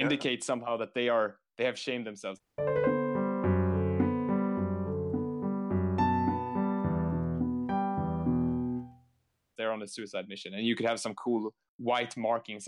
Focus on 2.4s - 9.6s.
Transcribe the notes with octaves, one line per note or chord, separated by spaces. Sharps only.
D3 D5
C5
B4
B3 C5
G3
F#2
D3
B3
G3
F#2
D3
B3
G3
F#2
B2 A5
B3
G3
E2
B2
B3
G3 G5
E2
B2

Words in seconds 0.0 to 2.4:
indicate somehow that they are they have shamed themselves.